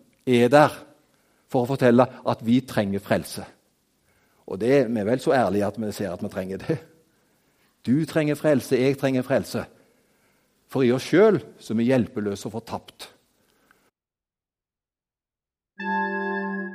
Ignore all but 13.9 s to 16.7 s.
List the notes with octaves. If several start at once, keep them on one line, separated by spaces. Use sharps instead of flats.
G3 F4 A5 G#6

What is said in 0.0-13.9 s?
er der for å fortelle at vi trenger frelse. Og det er vi er vel så ærlige at vi ser at vi trenger det. Du trenger frelse, jeg trenger frelse. For i oss sjøl er vi hjelpeløse og fortapt.